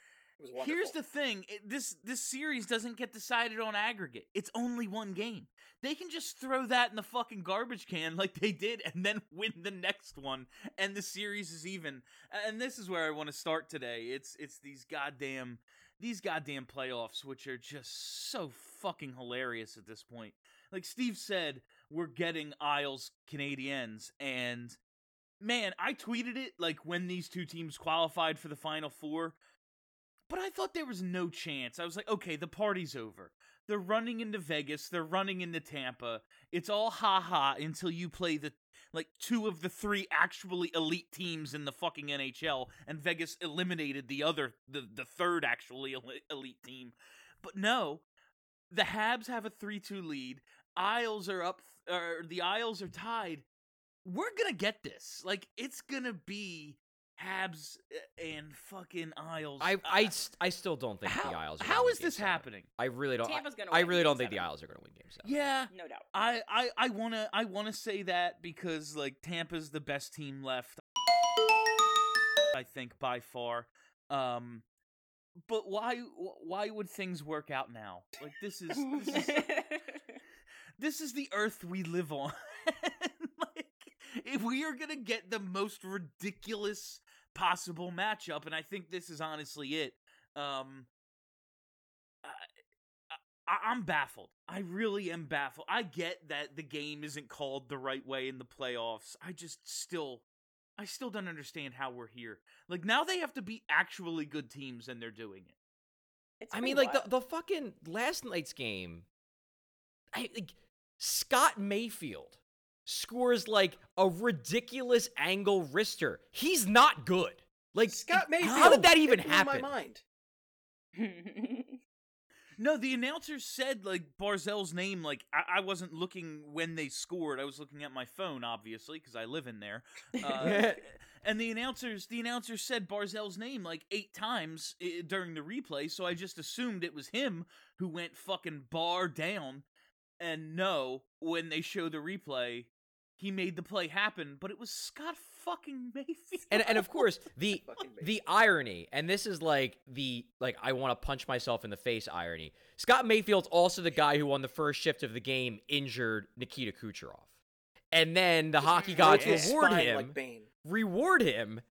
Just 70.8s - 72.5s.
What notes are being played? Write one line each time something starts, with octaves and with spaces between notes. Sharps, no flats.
B5
F5
B5
A4
A5
A#6
D#6
D#6
A6
D5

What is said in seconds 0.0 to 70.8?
it was wonderful. here's the thing: it, this this series doesn't get decided on aggregate. It's only one game. They can just throw that in the fucking garbage can like they did, and then win the next one, and the series is even. And this is where I want to start today. It's it's these goddamn these goddamn playoffs, which are just so fucking hilarious at this point. Like Steve said, we're getting Isles Canadiens, and man, I tweeted it like when these two teams qualified for the Final Four, but I thought there was no chance. I was like, okay, the party's over. They're running into Vegas, they're running into Tampa. It's all ha ha until you play the like two of the three actually elite teams in the fucking NHL, and Vegas eliminated the other, the the third actually elite team. But no, the Habs have a three-two lead. Isles are up, or the Isles are tied. We're gonna get this. Like it's gonna be Habs uh, and fucking Isles. I, Uh, I, st- I still don't think how, the Isles. Are how gonna win is Game this seven. happening? I really don't. Tampa's gonna I win really Game don't think the. Isles are going to win Game Seven. Yeah, no doubt. I, I, I wanna I wanna say that because like Tampa's the best team left,